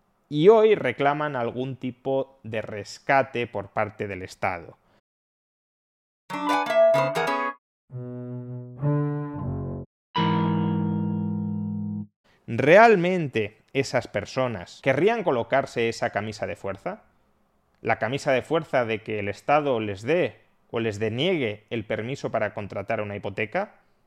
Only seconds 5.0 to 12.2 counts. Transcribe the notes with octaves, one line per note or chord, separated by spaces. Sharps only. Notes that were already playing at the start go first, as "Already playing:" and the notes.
F#3 D4
B4 D5 F5 F#5 G#5
A#3 E5
C#3 B3 D4 C5
F2 E3 G#4 A#4 F#5
B3 C#4 G#4 C#5
B2
D3
F#1
G#2 E3 A#4 B5